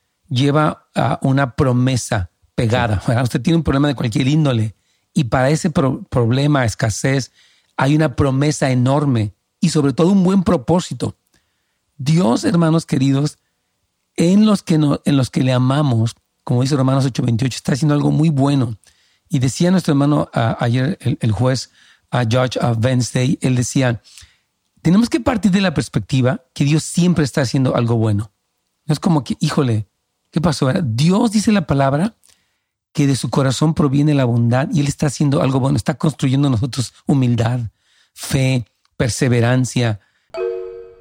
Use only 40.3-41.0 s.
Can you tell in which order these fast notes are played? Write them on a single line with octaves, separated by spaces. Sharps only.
E5 F#4 A#4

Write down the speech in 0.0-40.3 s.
lleva a una promesa pegada. Usted tiene un problema de cualquier índole y para ese problema, escasez, hay una promesa enorme y sobre todo un buen propósito. Dios, hermanos queridos, en los que, en los que le amamos, como dice Romanos 8:28, está haciendo algo muy bueno. Y decía nuestro hermano ayer, el, juez a Judge Wednesday, él decía, tenemos que partir de la perspectiva que Dios siempre está haciendo algo bueno. No es como que, híjole, ¿qué pasó? Dios dice la palabra que de su corazón proviene la bondad y Él está haciendo algo bueno, está construyendo nosotros humildad, fe, perseverancia,